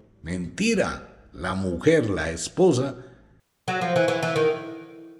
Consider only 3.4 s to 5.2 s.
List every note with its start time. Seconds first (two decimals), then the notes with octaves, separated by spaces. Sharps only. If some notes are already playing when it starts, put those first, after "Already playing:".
3.68 F#3
3.81 F3
3.96 E3
4.08 E3
4.23 E3
4.36 D#3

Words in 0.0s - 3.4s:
mentira. La mujer, la esposa,